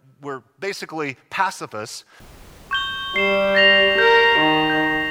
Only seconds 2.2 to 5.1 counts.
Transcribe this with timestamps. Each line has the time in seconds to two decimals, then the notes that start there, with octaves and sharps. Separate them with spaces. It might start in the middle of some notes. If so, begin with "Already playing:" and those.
2.71 C#6 G6 G7
3.16 G3 C7 E7
3.55 A6 A#6 F7
3.98 A#4 G6
4.39 D#3
4.70 G6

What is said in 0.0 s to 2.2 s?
were basically pacifists.